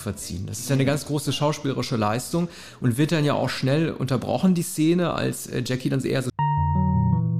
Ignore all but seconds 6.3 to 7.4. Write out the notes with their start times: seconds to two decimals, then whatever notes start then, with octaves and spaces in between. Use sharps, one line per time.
6.39 D3 A#5
6.57 F2
6.75 F#3
6.94 A#2
7.12 E3